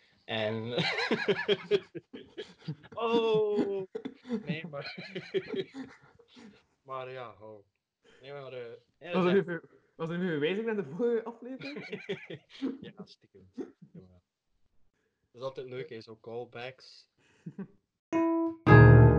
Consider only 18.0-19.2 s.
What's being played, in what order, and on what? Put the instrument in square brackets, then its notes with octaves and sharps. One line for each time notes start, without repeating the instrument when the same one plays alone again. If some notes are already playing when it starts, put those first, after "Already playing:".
[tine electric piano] E4
[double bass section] D2 A3 [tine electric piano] A#2 [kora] D#3 G#4